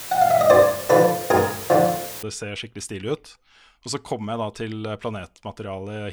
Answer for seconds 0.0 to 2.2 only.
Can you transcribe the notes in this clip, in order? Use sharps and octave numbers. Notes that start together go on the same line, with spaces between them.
F#5
F5
E5
D#5
F#2 C5 D5
D3 F3 A4 B4
F#2 G#4 A#4
D3 F3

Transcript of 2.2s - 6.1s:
det ser skikkelig stilig ut. Og så kommer jeg da til eh, planetmaterialet